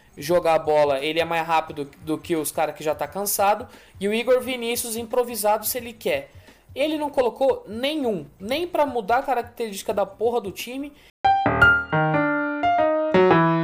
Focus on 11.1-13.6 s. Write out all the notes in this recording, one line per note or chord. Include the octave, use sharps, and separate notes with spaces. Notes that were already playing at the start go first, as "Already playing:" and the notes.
G5
D#1
F6
D#3
D4
F5
D#4
F#3
E3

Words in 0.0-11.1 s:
jogar a bola, ele é mais rápido do que os caras que já tá cansado. E o Igor Vinícius improvisado se ele quer. Ele não colocou nenhum, nem pra mudar a característica da porra do time